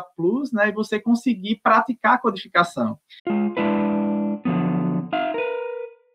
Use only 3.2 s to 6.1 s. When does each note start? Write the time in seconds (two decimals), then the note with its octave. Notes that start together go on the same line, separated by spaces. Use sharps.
3.27 G#3 F4
3.57 G#3 D4 E4 B4
4.45 D3 F3 F#3 B3
5.13 D#4 E5 F5
5.34 A#4 B4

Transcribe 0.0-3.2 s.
Plus, né, e você conseguir praticar a codificação.